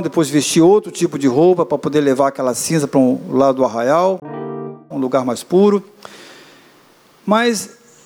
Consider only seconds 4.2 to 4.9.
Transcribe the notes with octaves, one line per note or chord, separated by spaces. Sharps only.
D3 A#3 D#4 E4 G4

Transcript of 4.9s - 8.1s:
um lugar mais puro. Mas